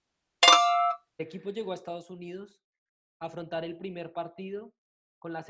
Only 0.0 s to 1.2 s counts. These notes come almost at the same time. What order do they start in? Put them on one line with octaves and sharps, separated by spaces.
F5 D6 E6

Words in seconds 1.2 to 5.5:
equipo llegó a Estados Unidos a afrontar el primer partido con las